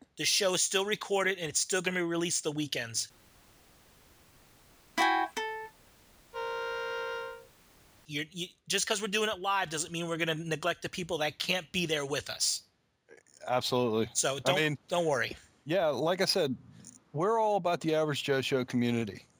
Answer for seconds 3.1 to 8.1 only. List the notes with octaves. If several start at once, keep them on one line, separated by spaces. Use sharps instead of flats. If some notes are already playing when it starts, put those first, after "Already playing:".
E4 F#4 G5 G#5
A4
A#4 C5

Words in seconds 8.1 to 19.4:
You're, you, just because we're doing it live doesn't mean we're going to neglect the people that can't be there with us. Absolutely. So don't mean- don't worry. Yeah, like I said, we're all about the average Joe Show community,